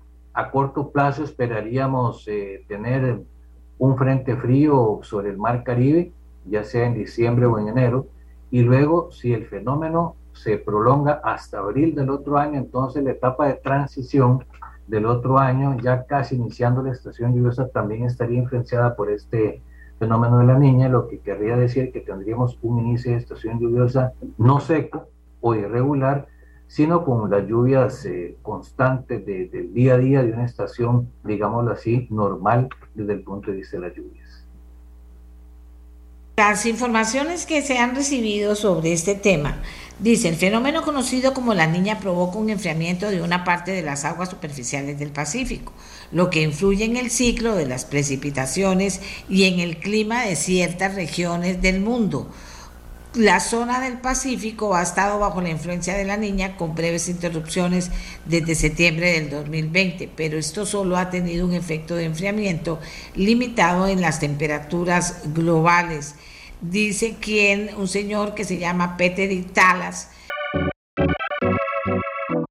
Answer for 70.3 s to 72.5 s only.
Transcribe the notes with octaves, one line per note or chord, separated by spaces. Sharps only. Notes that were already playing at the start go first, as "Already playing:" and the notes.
Already playing: D5 F#5
E2 D3 F#3 C#4
E2 D3 F#3 C#4 E5 G5
D5 F#5
E5 G5
D5 F#5
G2 F#3 B3 C#5 E5
G2 F#3 B3
E3 B3 D4